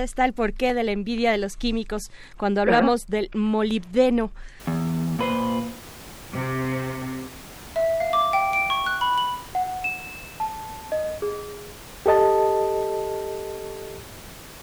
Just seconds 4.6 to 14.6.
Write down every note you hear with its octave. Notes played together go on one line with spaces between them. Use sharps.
E2
A#2 B4 C5
C3
E5
F5
D6
G5
D7
C#6
F#6
B5
F#7
F#5
E7
A5
D#5
G#4
G4 A4 D#5 A5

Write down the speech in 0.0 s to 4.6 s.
está el porqué de la envidia de los químicos cuando hablamos del molibdeno.